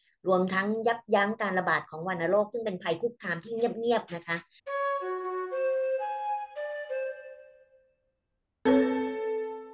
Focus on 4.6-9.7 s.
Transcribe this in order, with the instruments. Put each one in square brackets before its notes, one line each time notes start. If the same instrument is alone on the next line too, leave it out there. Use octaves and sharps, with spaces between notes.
[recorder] C#5
F#4
F#4
C5
G#5
D5
C5
[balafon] C4 B4 C#5 [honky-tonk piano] A4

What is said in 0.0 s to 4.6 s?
รวมทั้งยับยั้งการระบาดของวัณโรคซึ่งเป็นภัยคุกคามที่เงียบๆนะคะ